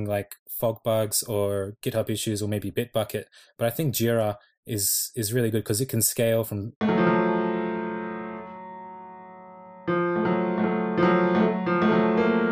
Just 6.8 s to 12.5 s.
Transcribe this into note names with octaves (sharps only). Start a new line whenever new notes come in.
A3
F#3
F3
F#3
F3
A3
F#3
A3
F#3
F3
F#3
A3
F#3
F3
A3
F#3
A#3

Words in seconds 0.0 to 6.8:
like FogBugz or GitHub Issues or maybe Bitbucket, but I think Jira is is really good because it can scale from